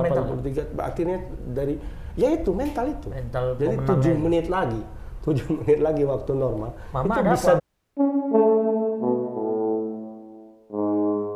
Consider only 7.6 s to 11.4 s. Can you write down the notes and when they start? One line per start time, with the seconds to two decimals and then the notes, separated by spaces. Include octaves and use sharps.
7.98 C#4
8.33 A3
8.66 A3
9.01 B2
9.35 A2
10.72 G#2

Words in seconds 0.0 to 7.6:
mental. 83 akhirnya dari ya itu mental itu Mental jadi pemenangnya. 7 menit lagi 7 menit lagi waktu normal Mama itu bisa apa?